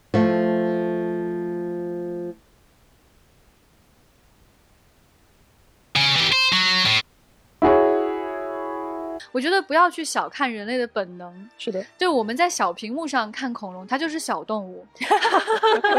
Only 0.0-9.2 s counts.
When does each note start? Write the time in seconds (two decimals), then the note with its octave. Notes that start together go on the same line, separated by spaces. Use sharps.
0.14 F3 A3
5.96 C#3
6.16 E3 G4
6.33 C5
6.53 F#3
6.86 A2
7.62 E4 F#4 G#4 C#5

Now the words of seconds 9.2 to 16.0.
我觉得不要去小看人类的本能，是的，就我们在小屏幕上看恐龙，它就是小动物；